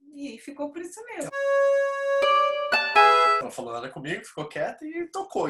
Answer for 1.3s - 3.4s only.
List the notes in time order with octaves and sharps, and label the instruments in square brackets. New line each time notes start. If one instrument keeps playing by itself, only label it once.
[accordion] C#5
[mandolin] D5
A5 F#6
[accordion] G#4 B4 [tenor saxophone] E5 [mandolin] G#5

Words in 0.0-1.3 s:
E ficou por isso mesmo.